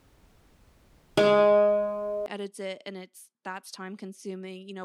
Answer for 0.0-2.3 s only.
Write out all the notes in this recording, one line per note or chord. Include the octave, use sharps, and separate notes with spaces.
G#3